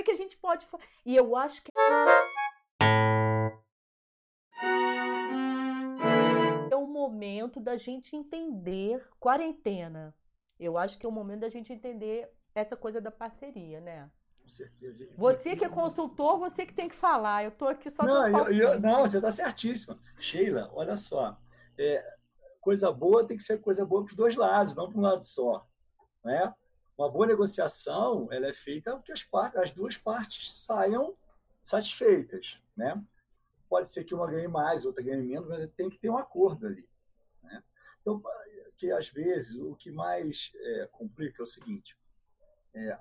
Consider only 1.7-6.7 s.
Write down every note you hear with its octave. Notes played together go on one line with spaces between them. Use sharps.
A4 C#5 A5
D4 A#4
F4 A#4 C5 C#5 D#5 F5
C#6
G#5 C#6
A2
B3 F#4 F#5 A#5
C4
D3 E3 A#3 E4 B5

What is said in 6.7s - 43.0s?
é o momento da gente entender quarentena. Eu acho que é o momento da gente entender essa coisa da parceria, né? Com certeza. Você que é consultor, você que tem que falar. Eu estou aqui só não, eu, eu, não, você está certíssima. Sheila, olha só. É, coisa boa tem que ser coisa boa para os dois lados, não para um lado só. Né? Uma boa negociação ela é feita que as, partes, as duas partes saiam satisfeitas. Né? Pode ser que uma ganhe mais, outra ganhe menos, mas tem que ter um acordo ali. Né? Então, que às vezes o que mais é, complica é o seguinte: é,